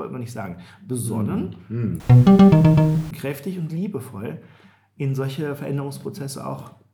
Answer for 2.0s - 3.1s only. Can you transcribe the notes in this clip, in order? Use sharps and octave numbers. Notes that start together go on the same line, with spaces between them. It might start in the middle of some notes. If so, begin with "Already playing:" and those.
B2
G3
G3
D#3
D#3
D#3